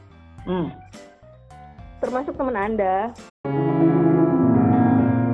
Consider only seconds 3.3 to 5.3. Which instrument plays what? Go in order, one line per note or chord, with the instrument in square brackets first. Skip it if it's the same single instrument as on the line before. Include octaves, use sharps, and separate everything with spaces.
[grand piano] C#3 C#4
E3 E4
E3 E4
E3 E4
F3 F4
E3 E4
F3 F4
E3 E4
C3 C4
A#2 A#3
G#2 G#3
A#3
C4
A#2 A#3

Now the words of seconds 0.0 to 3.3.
hmm. termasuk teman anda